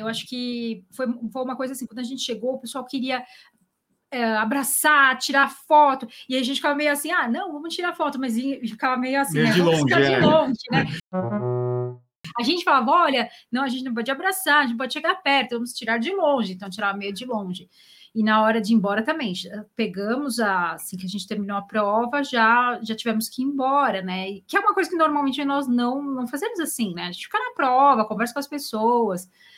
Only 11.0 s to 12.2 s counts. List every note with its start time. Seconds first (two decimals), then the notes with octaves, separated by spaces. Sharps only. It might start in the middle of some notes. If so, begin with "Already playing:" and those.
11.13 F#3
11.22 A#2
11.30 G#3
11.39 B2